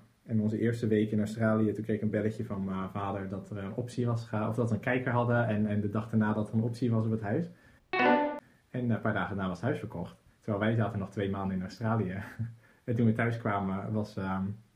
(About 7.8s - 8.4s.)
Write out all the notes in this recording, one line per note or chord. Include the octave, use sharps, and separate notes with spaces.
F#4
B3
D4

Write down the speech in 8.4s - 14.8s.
En een paar dagen daarna was het huis verkocht. Terwijl wij zaten nog twee maanden in Australië. en toen we thuis kwamen, was um,